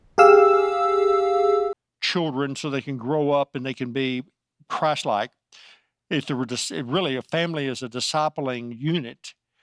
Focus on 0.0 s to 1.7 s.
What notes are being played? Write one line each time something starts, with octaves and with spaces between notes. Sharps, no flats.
G4 G#4 F5 E6